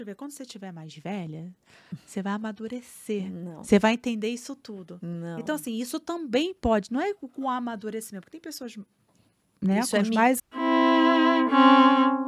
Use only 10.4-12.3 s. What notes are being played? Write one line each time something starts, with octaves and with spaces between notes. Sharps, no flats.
C4 E4
C4 C#4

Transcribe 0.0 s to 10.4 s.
ver, quando você estiver mais velha, você vai amadurecer. Não. Você vai entender isso tudo. Não. Então, assim, isso também pode, não é com amadurecimento, porque tem pessoas, né, isso com é mito, mais,